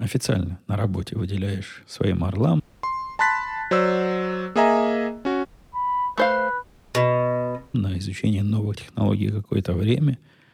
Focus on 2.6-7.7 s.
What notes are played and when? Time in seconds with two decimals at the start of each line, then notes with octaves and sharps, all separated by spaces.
2.83 C6
3.19 A5 B5 C6 F#6 A6 B6
3.71 F#3 C5 D5 E6
4.56 A#3 G#4 D#5 E5 G#5 A#5
5.25 C#4 F#4
5.74 B5
6.18 A3 B4 C5 F5
6.95 B2